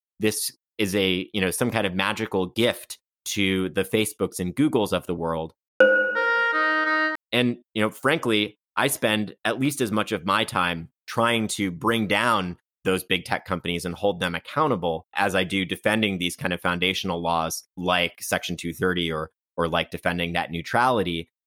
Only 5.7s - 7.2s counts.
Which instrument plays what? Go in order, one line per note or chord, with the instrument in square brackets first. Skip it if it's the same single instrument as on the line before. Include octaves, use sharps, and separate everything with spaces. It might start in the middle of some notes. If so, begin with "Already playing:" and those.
[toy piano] C5
[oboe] A#4
D#4
D#4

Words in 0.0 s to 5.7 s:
this is a, you know, some kind of magical gift to the Facebooks and Googles of the world.